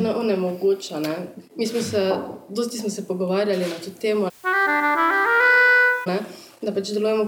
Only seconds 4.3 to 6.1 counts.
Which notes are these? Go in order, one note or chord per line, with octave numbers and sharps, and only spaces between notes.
F#4
G4
D4
D4
E4
G4
A#4
B4